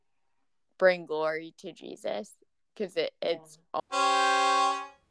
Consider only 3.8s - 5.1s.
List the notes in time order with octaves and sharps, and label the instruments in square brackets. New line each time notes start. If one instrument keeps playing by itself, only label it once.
[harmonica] C#4 G4 C5